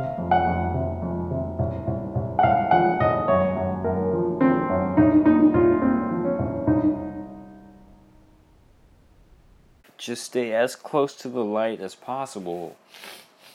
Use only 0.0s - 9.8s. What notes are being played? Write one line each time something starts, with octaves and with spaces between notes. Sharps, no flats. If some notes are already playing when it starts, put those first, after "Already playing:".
Already playing: C3 F5
F2
F#5
F2
C3
F2
C3
C2
C2
C2
F#5
C2 F5
F3 F#5
C2 D#5
F#2 C#5
F#2
F#2 A#4
F3
F3 C4
F#2 C#4
C2 D#4
A#2 D#4
C2 F4
A#2 C4
F3
C#4
C2
C2 D#4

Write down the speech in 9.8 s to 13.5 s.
just stay as close to the light as possible,